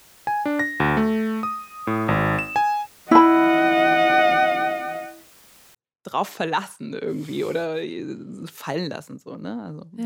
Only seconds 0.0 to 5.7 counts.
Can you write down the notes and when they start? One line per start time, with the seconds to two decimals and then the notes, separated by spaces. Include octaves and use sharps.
0.27 G#5
0.45 D4
0.59 A#6
0.80 D2
0.97 A3
1.43 D#6
1.87 A2
2.08 G#1
2.39 E7
2.56 G#5
3.11 E4 D#5 F#5 B5